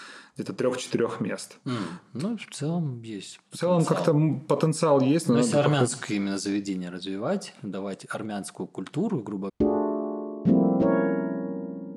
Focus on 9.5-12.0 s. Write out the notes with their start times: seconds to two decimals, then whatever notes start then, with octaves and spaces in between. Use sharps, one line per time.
9.60 A3 D4 F4 F#4 G#4
10.45 F3 G3 A3 A#3 C4 E4
10.80 C#4 E4 A#4 C#5